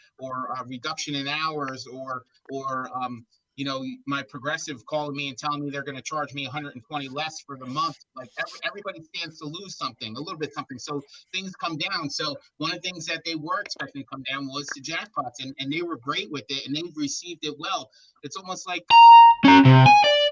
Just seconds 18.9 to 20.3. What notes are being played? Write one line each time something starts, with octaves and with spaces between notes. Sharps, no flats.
A#5
C#4 A#5
C3
G#5
D5